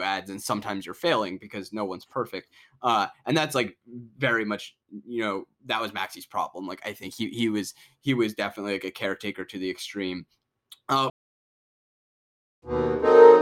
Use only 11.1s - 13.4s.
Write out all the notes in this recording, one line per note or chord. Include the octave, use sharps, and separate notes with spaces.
D#2 B2
F#3 C4 D#4 A4 A#4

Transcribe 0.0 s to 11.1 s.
adds and sometimes you're failing because no one's perfect. Uh, and that's like very much you know that was Maxey's problem. Like i think he he was he was definitely like a caretaker to the extreme. Uh,